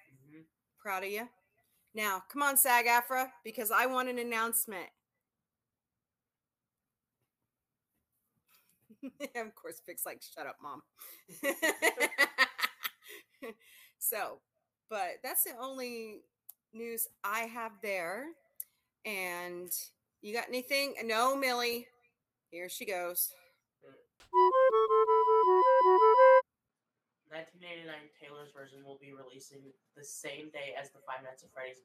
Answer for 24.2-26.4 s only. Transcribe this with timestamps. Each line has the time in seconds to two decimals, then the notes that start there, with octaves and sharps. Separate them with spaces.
24.33 F#4 B5
24.52 C5 C6
24.70 A4 C#6
24.88 A4 C6
25.07 A4 B5
25.26 A4
25.44 F#4
25.63 C5
25.81 F#4
25.99 A4
26.18 C5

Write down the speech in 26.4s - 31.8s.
1989 Taylor's version will be releasing the same day as the Five Nights at Freddy's